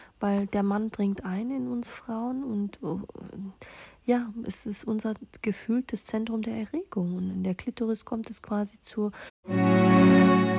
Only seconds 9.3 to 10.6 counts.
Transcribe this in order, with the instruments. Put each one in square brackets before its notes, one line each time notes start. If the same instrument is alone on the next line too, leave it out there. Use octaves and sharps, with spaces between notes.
[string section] A2 F#3 C#4 F#4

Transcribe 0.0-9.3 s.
weil der Mann dringt ein in uns Frauen und uh, ja, es ist unser gefühltes Zentrum der Erregung. Und in der Klitoris kommt es quasi zur